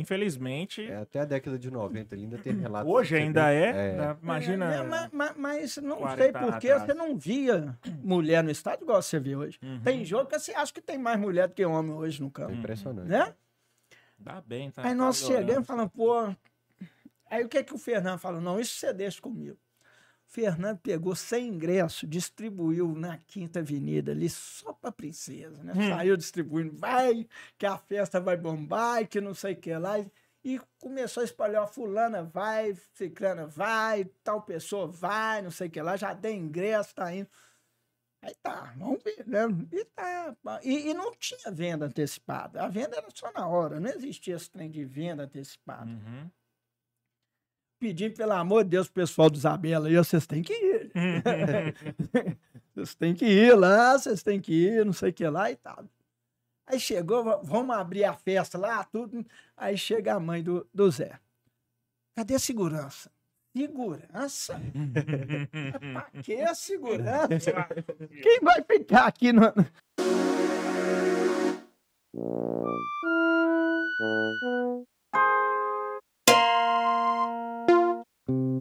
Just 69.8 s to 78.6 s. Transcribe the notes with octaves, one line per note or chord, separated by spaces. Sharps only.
F#3 A#3 C#4 D#4 F4 F#4
A#1
D6
E4 F6
F#6
A2
B3
G#4 C5
A#3 C6
F4
C3